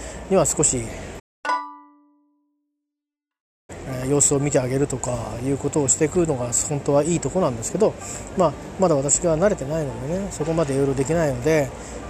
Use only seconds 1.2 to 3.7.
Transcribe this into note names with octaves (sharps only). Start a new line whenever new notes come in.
D4 B5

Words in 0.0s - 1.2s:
には少し